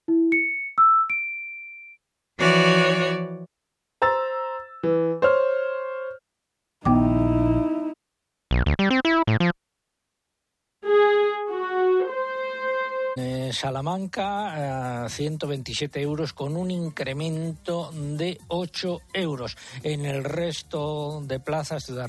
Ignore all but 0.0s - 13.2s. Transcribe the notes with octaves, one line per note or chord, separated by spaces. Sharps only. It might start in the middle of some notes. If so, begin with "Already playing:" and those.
E4
C#7
E6
D7
E3 F3 F#4 C#5 D5
C5 A#5 E6 A6
E3
C5 C#5 F6
A#1 D#3 B3 D#4 E4 G5 D6
B1
D2
G3
C4
E4
A2
F3
G#4
F#4
C5